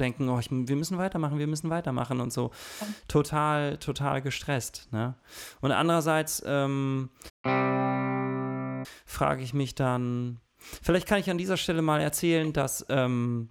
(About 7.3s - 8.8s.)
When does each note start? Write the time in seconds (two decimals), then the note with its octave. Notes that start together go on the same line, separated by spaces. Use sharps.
7.45 C3 G3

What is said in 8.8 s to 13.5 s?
frage ich mich dann, vielleicht kann ich an dieser Stelle mal erzählen, dass ähm,